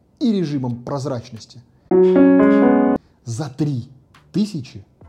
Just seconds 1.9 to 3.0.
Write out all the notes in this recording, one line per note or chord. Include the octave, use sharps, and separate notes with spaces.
F#3
C#4
G#3
B3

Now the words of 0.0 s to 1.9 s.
и режимом прозрачности